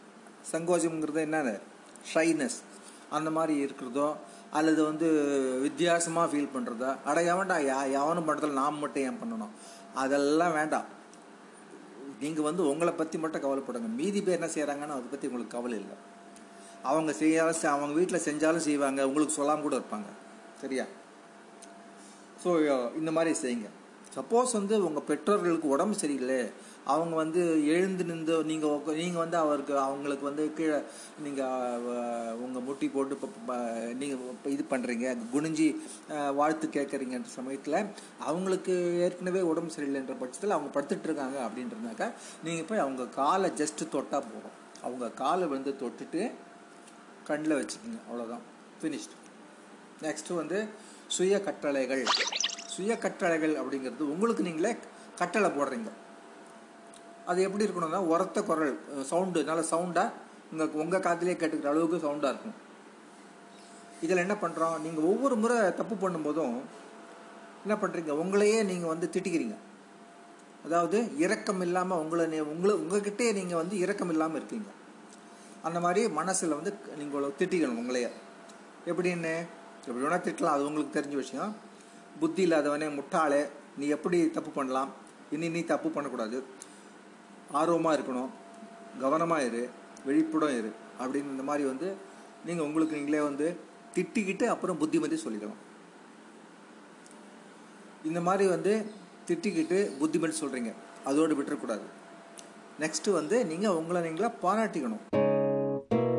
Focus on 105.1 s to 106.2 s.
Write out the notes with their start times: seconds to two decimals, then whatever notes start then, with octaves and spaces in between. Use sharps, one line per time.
105.13 C#3 G#3 D#4
105.91 B2 A#3 E4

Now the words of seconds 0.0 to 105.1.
சங்கோஜம்ங்கிறது என்னென்ன ஷைனஸ் அந்த மாதிரி இருக்கிறதோ அல்லது வந்து வித்தியாசமாக ஃபீல் பண்ணுறதோ அட எவன்டா யா எவனும் பண்ணுறதில் நாம் மட்டும் ஏன் பண்ணணும்? அதெல்லாம் வேண்டாம். நீங்கள் வந்து உங்களை பற்றி மட்டும் கவலைப்படுங்க. மீதி பேர் என்ன செய்கிறாங்கன்னு அதை பற்றி உங்களுக்கு கவலை இல்லை. அவங்க செய்யாலும் அவங்க வீட்டில் செஞ்சாலும் செய்வாங்க. உங்களுக்கு சொல்லாமல் கூட இருப்பாங்க. சரியா? ஸோ இந்த மாதிரி செய்யுங்க. சப்போஸ் வந்து உங்கள் பெற்றோர்களுக்கு உடம்பு சரியில்லை. அவங்க வந்து எழுந்து நின்று நீங்கள் நீங்கள் வந்து அவருக்கு அவங்களுக்கு வந்து கீழே நீங்கள் உங்கள் முட்டி போட்டு இப்போ நீங்கள் இது பண்ணுறீங்க குனிஞ்சி வாழ்த்து கேட்குறீங்கன்ற சமயத்தில் அவங்களுக்கு ஏற்கனவே உடம்பு சரியில்லைன்ற பட்சத்தில் அவங்க படுத்துட்டு இருக்காங்க அப்படின்றனாக்கா நீங்கள் போய் அவங்க காலை ஜஸ்ட்டு தொட்டால் போதும். அவங்க காலை வந்து தொட்டுட்டு கண்ணில் வச்சுக்கோங்க. அவ்வளோதான் ஃபினிஷ்டு நெக்ஸ்ட்டு வந்து சுய கட்டளைகள் சுய கட்டளைகள் அப்படிங்கிறது உங்களுக்கு நீங்களே கட்டளை போடுறீங்க. அது எப்படி இருக்கணும்னா உரத்த குரல் சவுண்டு நல்ல சவுண்டாக உங்கள் உங்கள் காதிலே கேட்டுக்கிற அளவுக்கு சவுண்டாக இருக்கும். இதில் என்ன பண்ணுறோம் நீங்கள் ஒவ்வொரு முறை தப்பு பண்ணும்போதும் என்ன பண்ணுறீங்க உங்களையே நீங்கள் வந்து திட்டிக்கிறீங்க. அதாவது இரக்கம் இல்லாமல் உங்களை நீ உங்களை உங்ககிட்டே நீங்கள் வந்து இரக்கம் இல்லாமல் இருக்கீங்க. அந்த மாதிரி மனசில் வந்து நீங்கள் திட்டிக்கணும் உங்களையே. எப்படின்னு? எப்படி வேணால் திட்டலாம் அது உங்களுக்கு தெரிஞ்ச விஷயம். புத்தி இல்லாதவனே முட்டாளே நீ எப்படி தப்பு பண்ணலாம்? இனி நீ தப்பு பண்ணக்கூடாது. ஆர்வமாக இருக்கணும். கவனமாக இரு. விழிப்புடன் இரு. அப்படின்னு இந்த மாதிரி வந்து நீங்கள் உங்களுக்கு நீங்களே வந்து திட்டிக்கிட்டு அப்புறம் புத்திமதி சொல்லிடலாம். இந்த மாதிரி வந்து திட்டிக்கிட்டு புத்திமதி சொல்கிறீங்க அதோடு விட்டுறக்கூடாது. நெக்ஸ்ட்டு வந்து நீங்கள் உங்களை நீங்களே பாராட்டிக்கணும்.